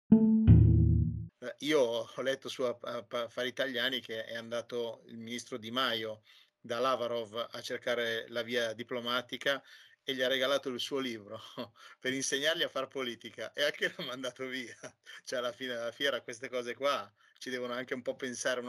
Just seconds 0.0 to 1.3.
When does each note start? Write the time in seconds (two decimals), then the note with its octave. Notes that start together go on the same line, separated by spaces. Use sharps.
0.12 A3
0.47 D#2 A2 E3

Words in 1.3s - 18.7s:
io ho letto su Affari Italiani che è andato il ministro Di Maio da Lavarov a cercare la via diplomatica e gli ha regalato il suo libro per insegnargli a fare politica e anche l'ha mandato via. Cioè, alla fine della fiera, queste cose qua ci devono anche un po' pensare un